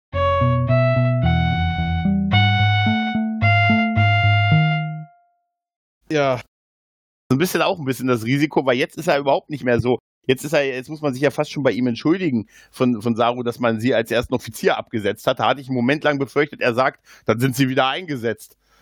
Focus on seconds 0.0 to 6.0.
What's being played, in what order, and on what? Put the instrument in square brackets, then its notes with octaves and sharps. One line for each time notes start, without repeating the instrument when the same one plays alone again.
[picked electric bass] F1 [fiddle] C#5
[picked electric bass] B2
[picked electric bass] B2 [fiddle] E5
[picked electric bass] B2
[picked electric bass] E2 [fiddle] F#5
[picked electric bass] F1
E2
G3
[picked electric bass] G#2 [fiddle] F#5
[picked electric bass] G#2
A3
A3
[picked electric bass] G#2 [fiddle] F5
[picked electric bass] A3
[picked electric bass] G#2 [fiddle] F5
[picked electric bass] G#2
D#3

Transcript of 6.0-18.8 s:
Ja. So ein bisschen auch ein bisschen das Risiko, weil jetzt ist er überhaupt nicht mehr so. Jetzt ist er, jetzt muss man sich ja fast schon bei ihm entschuldigen von, von Saru, dass man sie als ersten Offizier abgesetzt hat. Da hatte ich einen Moment lang befürchtet, er sagt, dann sind sie wieder eingesetzt.